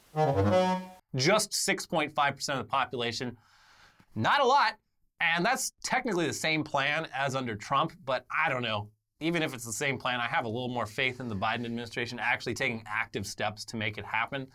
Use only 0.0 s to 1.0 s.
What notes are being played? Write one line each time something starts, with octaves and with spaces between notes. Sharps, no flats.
D#3
C#3
G2
G#2
F#3